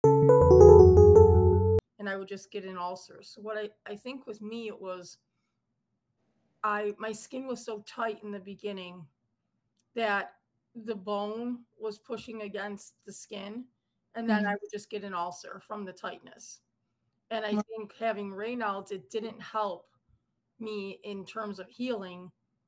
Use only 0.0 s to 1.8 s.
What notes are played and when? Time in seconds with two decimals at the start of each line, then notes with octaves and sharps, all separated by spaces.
0.04 C#3 A4
0.22 C#3
0.29 B4
0.41 E2 B4
0.51 F#4
0.60 E2 G#4
0.69 A4
0.78 F#2 F#4
0.97 F#2 G#4
1.15 F#2 A4
1.34 F#2
1.53 F#2